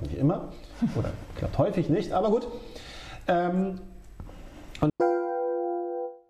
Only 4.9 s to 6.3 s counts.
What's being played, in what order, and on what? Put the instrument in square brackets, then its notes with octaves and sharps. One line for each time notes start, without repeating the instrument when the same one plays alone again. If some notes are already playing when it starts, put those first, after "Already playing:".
[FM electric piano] F4 B4 F5 G5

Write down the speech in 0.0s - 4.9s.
nicht immer oder klappt häufig nicht, aber gut. Ähm, und